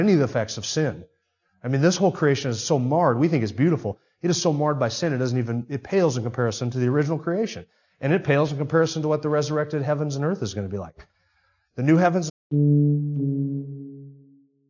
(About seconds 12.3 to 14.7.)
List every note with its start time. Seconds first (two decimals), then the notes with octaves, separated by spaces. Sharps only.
12.52 D3
13.17 C#3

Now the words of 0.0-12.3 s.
any of the effects of sin, I mean, this whole creation is so marred. We think it's beautiful. It is so marred by sin, it doesn't even, it pales in comparison to the original creation. And it pales in comparison to what the resurrected heavens and earth is going to be like. The new heavens